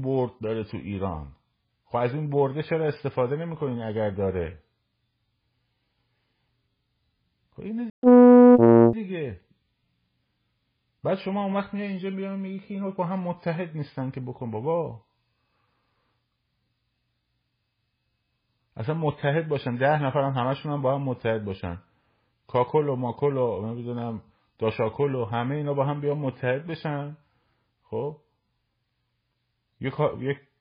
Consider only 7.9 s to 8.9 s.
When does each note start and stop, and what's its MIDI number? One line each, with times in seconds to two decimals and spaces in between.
8.05 8.57 59
8.59 8.86 46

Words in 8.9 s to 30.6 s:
دیگه. بعد شما اون وقت میای اینجا میای میگی که اینا با هم متحد نیستن که بکن بابا. اصلا متحد باشن. ده نفر هم همشون هم با هم متحد باشن. کاکل و ماکل و نمی‌دونم داشاکل و همه اینا با هم بیان متحد بشن. خب؟ یک یک